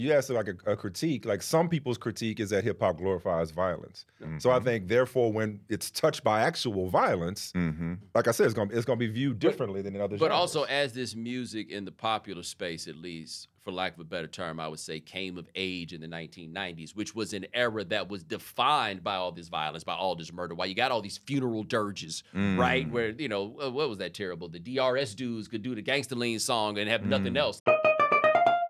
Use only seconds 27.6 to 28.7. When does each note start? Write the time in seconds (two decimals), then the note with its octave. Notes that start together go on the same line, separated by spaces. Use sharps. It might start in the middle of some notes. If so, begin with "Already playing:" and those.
27.68 D#5
27.85 D#5
28.00 D5
28.12 D5
28.24 D#5
28.35 F5
28.46 F5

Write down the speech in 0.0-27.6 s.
you asked like a, a critique. Like some people's critique is that hip hop glorifies violence. So Mm-hmm. I think therefore when it's touched by actual violence, Mm-hmm. like I said, it's gonna it's gonna be viewed differently than in other. But genres. also, as this music in the popular space, at least for lack of a better term, I would say came of age in the 1990s, which was an era that was defined by all this violence, by all this murder. Why you got all these funeral dirges, right? Where you know uh, what was that terrible? The DRS dudes could do the Gangsta Lean song and have nothing else.